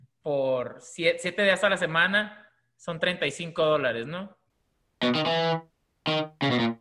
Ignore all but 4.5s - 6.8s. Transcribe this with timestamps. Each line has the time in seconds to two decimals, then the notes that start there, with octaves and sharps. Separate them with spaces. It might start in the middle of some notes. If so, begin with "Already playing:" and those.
5.03 B2
5.15 D#3
5.26 E3
6.07 D#3
6.42 C#3
6.51 B2
6.59 A#2